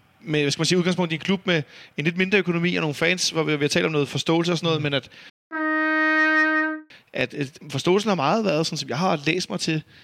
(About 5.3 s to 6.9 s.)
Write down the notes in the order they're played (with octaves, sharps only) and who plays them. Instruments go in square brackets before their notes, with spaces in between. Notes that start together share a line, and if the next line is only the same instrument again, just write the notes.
[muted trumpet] D#4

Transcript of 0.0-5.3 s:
med hvad skal man sige, udgangspunkt i en klub med en lidt mindre økonomi og nogle fans, hvor vi, vi har talt om noget forståelse og sådan noget, men at,